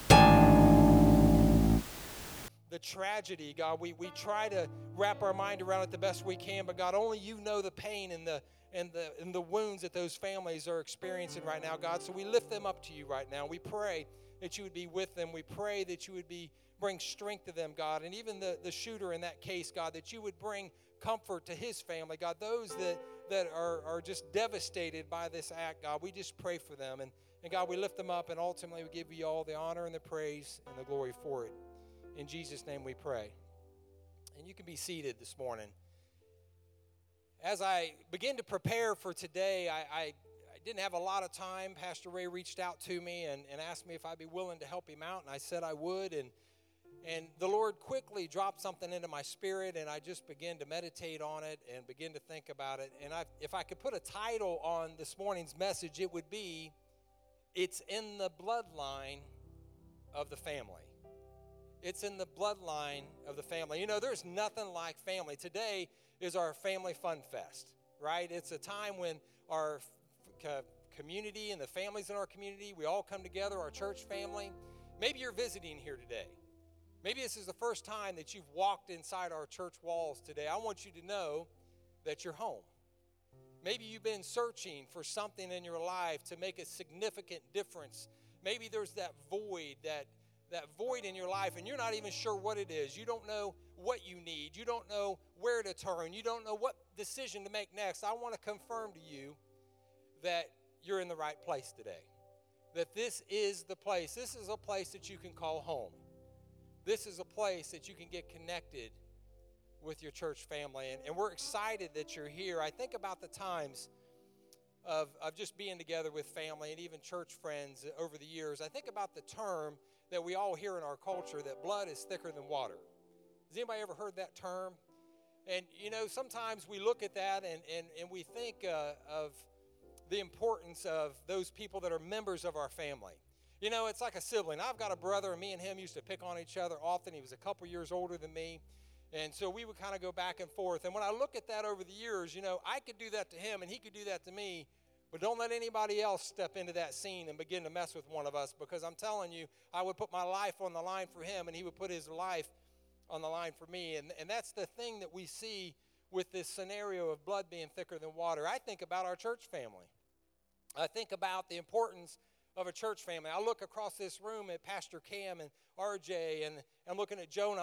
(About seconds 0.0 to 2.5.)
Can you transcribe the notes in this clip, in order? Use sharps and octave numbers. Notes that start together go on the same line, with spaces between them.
A1 G#2 D#3 D4 G#5